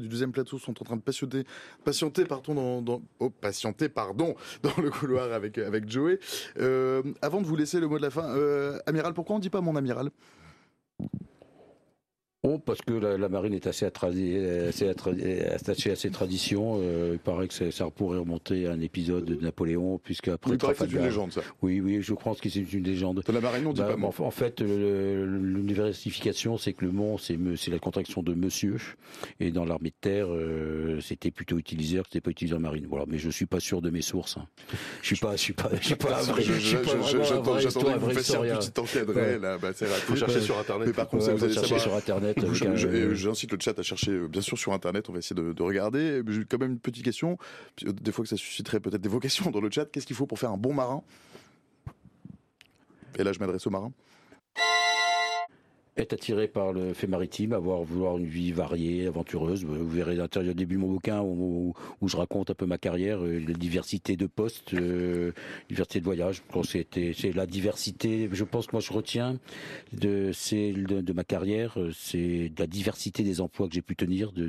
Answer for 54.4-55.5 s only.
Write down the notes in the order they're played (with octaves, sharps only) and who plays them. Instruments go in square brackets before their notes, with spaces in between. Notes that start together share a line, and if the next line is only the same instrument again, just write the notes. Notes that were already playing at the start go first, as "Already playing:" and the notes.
[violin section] A4 F5 C6 B6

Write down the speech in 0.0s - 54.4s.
du deuxième plateau sont en train de patienter, patienter pardon, dans, dans oh, patienter, pardon, dans le couloir avec avec Joey. Euh, avant de vous laisser le mot de la fin, euh, amiral, pourquoi on dit pas mon amiral? Oh, parce que la, la marine est assez, assez attachée à ses traditions. Euh, il paraît que ça pourrait remonter à un épisode de Napoléon, puisqu'après. Il paraît que c'est une légende, ça. Oui, oui, je pense que c'est une légende. De la marine, on dit bah, pas. En, en fait, l'universification, c'est que le mont, c'est la contraction de monsieur, et dans l'armée de terre, euh, c'était plutôt utilisé, c'était pas utilisé en marine. Voilà, mais je suis pas sûr de mes sources. Hein. Je suis pas, je suis pas, je suis pas. J'attendais que vous fassiez un petit encadré là. Bah, c'est Faut chercher sur internet. Mais par contre, vous allez chercher sur internet. J'incite le chat à chercher, euh, bien sûr, sur Internet. On va essayer de, de regarder. J'ai quand même une petite question. Euh, des fois que ça susciterait peut-être des vocations dans le chat. Qu'est-ce qu'il faut pour faire un bon marin? Et là, je m'adresse aux marins